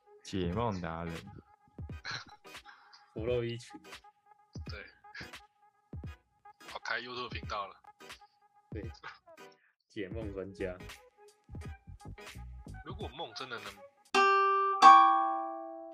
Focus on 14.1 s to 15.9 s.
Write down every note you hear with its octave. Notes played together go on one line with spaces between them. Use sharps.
G4
E4 G5 C#6 D6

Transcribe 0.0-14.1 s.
解梦达人，弗洛伊群，对，我开 YouTube 频道了。对，解梦专家。如果梦真的能